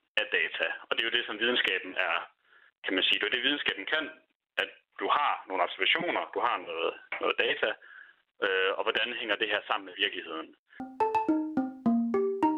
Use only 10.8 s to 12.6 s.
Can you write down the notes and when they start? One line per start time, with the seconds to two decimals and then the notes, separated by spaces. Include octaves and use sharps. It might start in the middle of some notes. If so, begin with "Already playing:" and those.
Already playing: C4
11.00 A4 A5
11.15 A5
11.29 D#4
11.57 C4
11.86 A#3
12.14 G4
12.43 D#4 A#5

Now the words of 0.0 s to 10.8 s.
af data. Og det er jo det, som videnskaben er, kan man sige, det er det, videnskaben kan du har nogle observationer, du har noget, noget data, øh, og hvordan hænger det her sammen med virkeligheden.